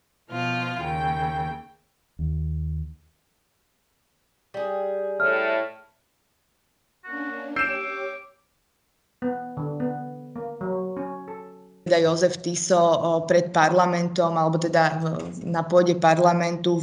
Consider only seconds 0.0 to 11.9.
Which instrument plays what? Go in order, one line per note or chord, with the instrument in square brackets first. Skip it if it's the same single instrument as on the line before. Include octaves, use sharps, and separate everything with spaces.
[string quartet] B2 F3 F4 F6
D#2 C#3 G5
[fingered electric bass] D#2
[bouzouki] G3 G#4
[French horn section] A2 A3 [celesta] F6
[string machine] A#3 C#4 D4 [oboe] F#4
[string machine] G4 C#5 [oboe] D6 [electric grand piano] E6 G6 D7 [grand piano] C7 E7
[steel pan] B3
D3
B3
A#3
F#3
C#4
A4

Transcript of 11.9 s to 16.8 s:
teda Jozef Tiso pred parlamentom, alebo teda na pôde parlamentu